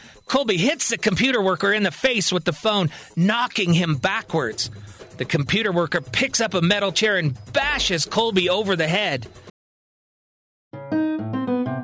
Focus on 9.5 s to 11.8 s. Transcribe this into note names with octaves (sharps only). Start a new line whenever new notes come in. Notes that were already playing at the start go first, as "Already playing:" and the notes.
C#3
D#4
A2
C4
B3
C3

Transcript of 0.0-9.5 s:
Colby hits the computer worker in the face with the phone, knocking him backwards. The computer worker picks up a metal chair and bashes Colby over the head.